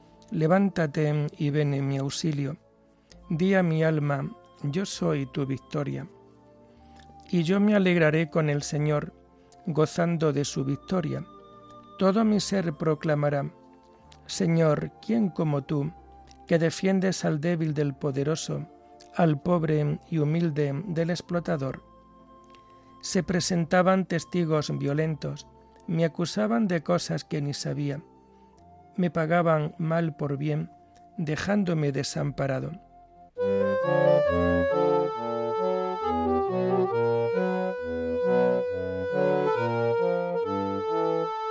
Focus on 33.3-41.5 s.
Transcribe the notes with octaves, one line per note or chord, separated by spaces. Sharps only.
G2 B4
C5
D3 F3 C#5
D5
F2 C#5
D3 F3 A4
A#2
F#3
E2 G#4
G4
B2 F#3 F#4
G4
F#4
G4
A#2 A#4
F#3 B4
E2
B2 F#3
F#2
D3 F#3
A4
A#2 A#4
F3
A#4
G2 A4
E3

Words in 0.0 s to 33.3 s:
Levántate y ven en mi auxilio. Di a mi alma, yo soy tu victoria. Y yo me alegraré con el Señor, gozando de su victoria. Todo mi ser proclamará, Señor, ¿quién como tú, que defiendes al débil del poderoso, al pobre y humilde del explotador. Se presentaban testigos violentos, me acusaban de cosas que ni sabía, me pagaban mal por bien, dejándome desamparado.